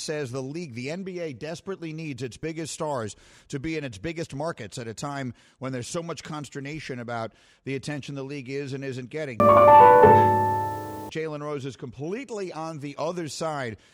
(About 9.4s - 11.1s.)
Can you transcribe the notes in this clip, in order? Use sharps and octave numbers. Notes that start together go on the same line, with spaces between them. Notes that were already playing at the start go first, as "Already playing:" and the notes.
Already playing: G#2 F#3 A3 D5 D6
C#6
D5 D6
A5
B4 B5
G#2 F#3 A3 A4 A5